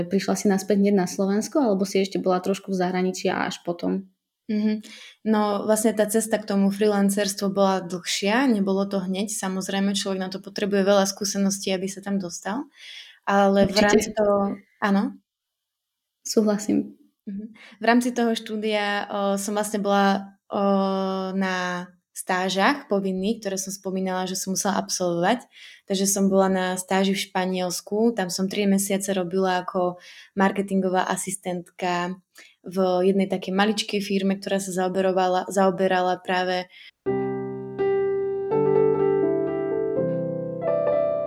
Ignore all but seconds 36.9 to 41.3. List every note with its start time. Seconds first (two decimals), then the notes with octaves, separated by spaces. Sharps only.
37.06 C3 G3 G4
37.79 G4
38.50 D3 G3 A4
38.66 G4
38.75 A4
38.94 A4
38.99 G4
39.23 E4
39.47 G4
39.71 A4
39.95 C3 E3 G3 C5
40.62 E5
40.67 D5
40.87 D5
40.92 E5